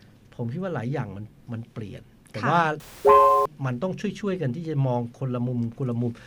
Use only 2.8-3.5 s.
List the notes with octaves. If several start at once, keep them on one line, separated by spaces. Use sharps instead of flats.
G#4 C#5 F#5 A5 C6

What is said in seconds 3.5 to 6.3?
มันต้องช่วยๆกันที่จะมองคนละมุมคนละมุม